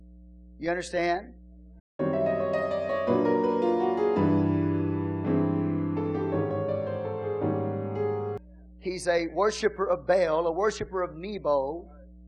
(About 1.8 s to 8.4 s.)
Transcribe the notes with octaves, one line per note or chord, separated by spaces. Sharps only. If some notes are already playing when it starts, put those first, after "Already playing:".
F#2 D#3 G3 C4 C#5
E5
D#5
C#5
D#5
D5
C#5
A#2 F#3 A#3 D4 B4
A#4
B4
F4
F#4
G#4
G2 E3 G3 B4
G2 E3 G#3 C4
A4
G4
G#2 D#3 G#3 C#4 C#5
C#5
D5
C5
A4
G#4
G#2 D#3 G3 A#3 C#4
G#4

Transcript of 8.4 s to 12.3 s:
He's a worshiper of Baal, a worshiper of Nebo,